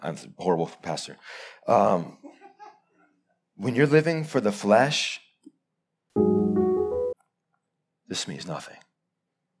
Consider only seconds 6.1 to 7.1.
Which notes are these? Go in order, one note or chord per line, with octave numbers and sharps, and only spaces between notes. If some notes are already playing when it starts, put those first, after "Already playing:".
G#2 F#3 G#4
F#4
F#4
G#4
B4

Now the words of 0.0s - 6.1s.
I'm a horrible pastor. Um, when you're living for the flesh,